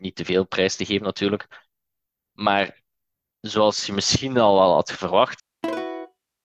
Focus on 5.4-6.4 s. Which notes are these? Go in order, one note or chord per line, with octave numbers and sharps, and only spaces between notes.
E4 F#4 B4 C5